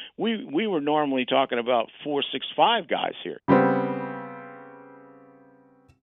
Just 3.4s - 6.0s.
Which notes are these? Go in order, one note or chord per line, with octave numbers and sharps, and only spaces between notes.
C#3 G3 B3 C4